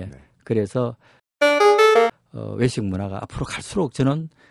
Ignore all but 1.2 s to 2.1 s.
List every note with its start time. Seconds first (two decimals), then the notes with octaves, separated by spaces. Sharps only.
1.42 D4
1.60 G#4
1.78 A4
1.95 A#3